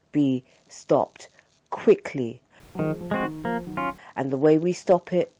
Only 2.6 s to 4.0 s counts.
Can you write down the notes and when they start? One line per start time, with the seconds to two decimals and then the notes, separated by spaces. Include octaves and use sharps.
2.75 F#3
2.79 D#3 F3 G#3
3.01 F3
3.11 G#3 C4 F#4
3.23 D#3
3.44 F3 A#3
3.67 D#3 F#3
3.77 C#4 F4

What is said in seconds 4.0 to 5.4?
And the way we stop it